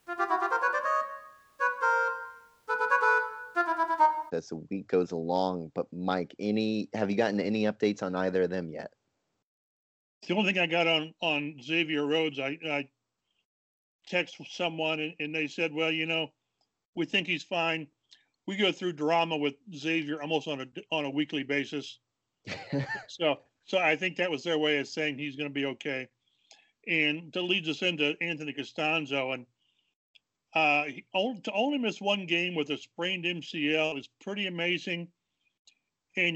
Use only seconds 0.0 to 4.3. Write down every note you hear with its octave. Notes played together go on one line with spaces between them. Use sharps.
F4
F4 G4
E4 F#4
F4 G4
A#4 C5
B4 C#5
C5 D5
C#5 D#5
B4 C#5
A#4 C5
A4 B4
A4 B4
B4 C#5
A4 B4
F4
E4
E4
E4
D#4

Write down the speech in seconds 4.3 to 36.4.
as the week goes along. But Mike, any have you gotten any updates on either of them yet? The only thing I got on on Xavier Rhodes, I, I text someone and, and they said, well, you know, we think he's fine. We go through drama with Xavier almost on a on a weekly basis. so so I think that was their way of saying he's going to be okay. And that leads us into Anthony Castonzo. And uh, he, to only miss one game with a sprained MCL is pretty amazing. And